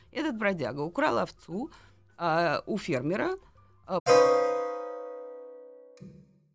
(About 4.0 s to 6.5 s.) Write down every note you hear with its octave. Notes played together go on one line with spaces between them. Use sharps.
C#4 D#4 B4 C5 F5